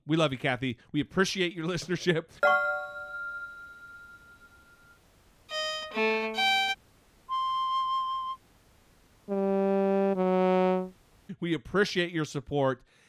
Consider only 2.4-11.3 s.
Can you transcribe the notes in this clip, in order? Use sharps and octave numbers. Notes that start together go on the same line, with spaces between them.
D5 F#5 C#6 F6
D#5
A3
G5
C6
G3
F#3